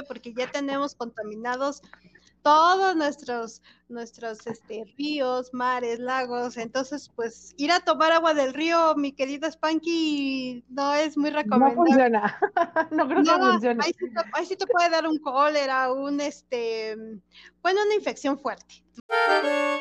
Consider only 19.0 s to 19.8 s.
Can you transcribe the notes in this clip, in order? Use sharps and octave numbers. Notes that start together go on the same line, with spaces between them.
A4 A#4 F5 G5
D#4 G4 A4 F5 G5 G6
D4 C#5 C#6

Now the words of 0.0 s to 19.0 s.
porque ya tenemos contaminados todos nuestros, nuestros este, ríos, mares, lagos. Entonces, pues ir a tomar agua del río, mi querida Spanky, no es muy recomendable. No funciona. no creo que funcione. Ahí sí, te, puede dar un cólera, un este, bueno, una infección fuerte,